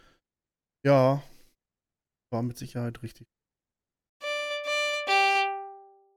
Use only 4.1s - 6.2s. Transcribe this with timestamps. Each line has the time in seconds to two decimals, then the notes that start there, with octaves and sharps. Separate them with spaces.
4.23 D5
4.66 D5
5.08 G4